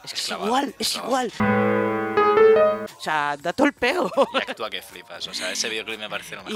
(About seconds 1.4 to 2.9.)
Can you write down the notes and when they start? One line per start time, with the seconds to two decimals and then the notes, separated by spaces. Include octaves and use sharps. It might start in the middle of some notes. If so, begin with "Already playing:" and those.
Already playing: A2 G#3 B4
2.17 G#4
2.37 A4
2.56 D#5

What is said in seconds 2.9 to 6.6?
O sea, da todo el pego. Y actúa que flipas. O sea, ese videoclip me parece lo mejor.